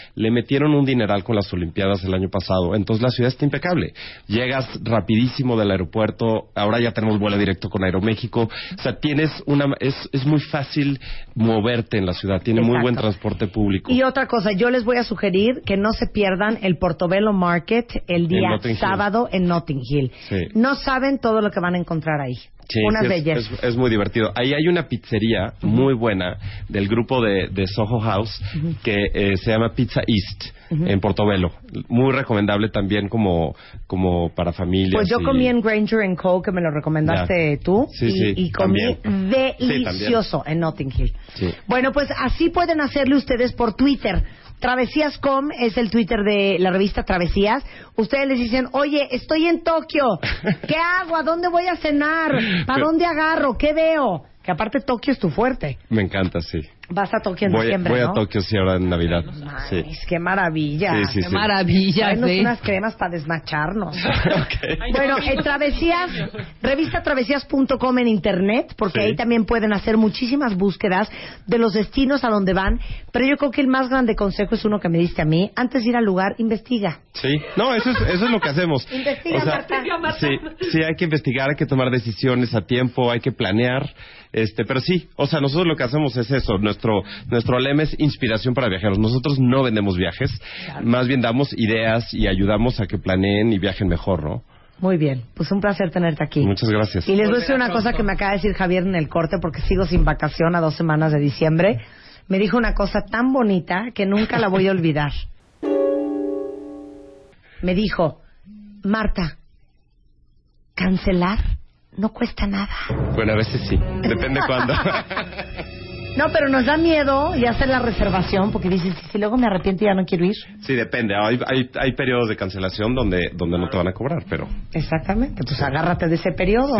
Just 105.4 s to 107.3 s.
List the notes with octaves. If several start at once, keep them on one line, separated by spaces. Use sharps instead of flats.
D4 E4 G4 G#4 C#5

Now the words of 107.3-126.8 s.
Me dijo, Marta, cancelar no cuesta nada. Bueno, a veces sí, depende cuándo. No, pero nos da miedo y hacer la reservación porque dices, "¿Y si luego me arrepiento y ya no quiero ir. Sí, depende. Hay, hay, hay periodos de cancelación donde, donde no te van a cobrar, pero... Exactamente, pues agárrate de ese periodo.